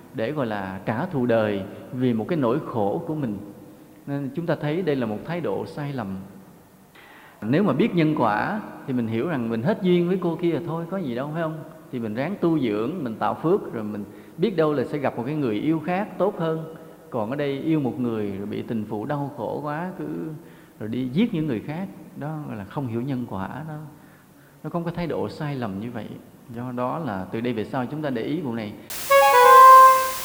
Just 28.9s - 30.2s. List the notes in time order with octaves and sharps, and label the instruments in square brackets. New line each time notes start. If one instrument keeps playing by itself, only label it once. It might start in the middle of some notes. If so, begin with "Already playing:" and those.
[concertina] C#5
G#5
B4
C5